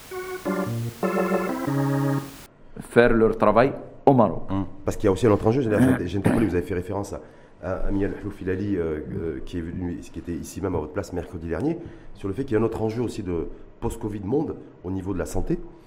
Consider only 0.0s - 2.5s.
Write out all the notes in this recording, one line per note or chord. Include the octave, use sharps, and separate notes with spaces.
F#4
F#3 G3 D4 F4
A#2
F#3 G3 F4 A4
C4 E4
C#3 C#4 D#4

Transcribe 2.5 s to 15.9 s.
faire leur travail au Maroc. Hum. Parce qu'il y a aussi un autre enjeu, j'ai interpellé, vous avez fait référence à, à Amiel euh, euh, qui est venu, qui était ici même à votre place mercredi dernier, sur le fait qu'il y a un autre enjeu aussi de post-Covid monde au niveau de la santé,